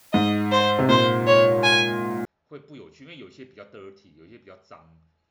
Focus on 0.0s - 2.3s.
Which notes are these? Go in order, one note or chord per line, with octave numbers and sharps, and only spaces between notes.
G#2 D#5
C5
C3
A#2 C5
C#5
G#5